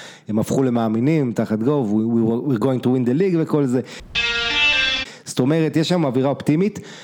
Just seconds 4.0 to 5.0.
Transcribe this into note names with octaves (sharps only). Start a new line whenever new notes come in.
A#3
D4
C4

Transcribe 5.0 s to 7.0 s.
זאת אומרת, יש שם אווירה אופטימית,